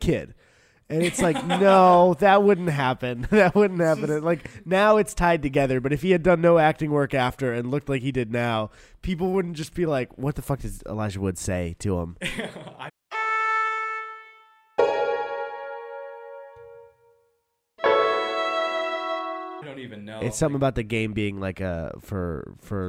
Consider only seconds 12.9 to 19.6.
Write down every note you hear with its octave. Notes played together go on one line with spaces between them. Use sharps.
A4
A#4 C#5 G#5
E4 F#4 A4 B4 C#5 E5